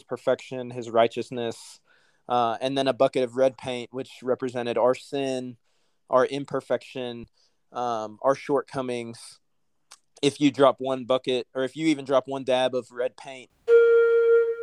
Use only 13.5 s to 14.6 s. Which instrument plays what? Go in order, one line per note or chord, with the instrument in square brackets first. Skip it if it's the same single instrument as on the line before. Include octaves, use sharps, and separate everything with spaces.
[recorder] A#4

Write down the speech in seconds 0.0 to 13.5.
perfection his righteousness uh, and then a bucket of red paint which represented our sin our imperfection um, our shortcomings if you drop one bucket or if you even drop one dab of red paint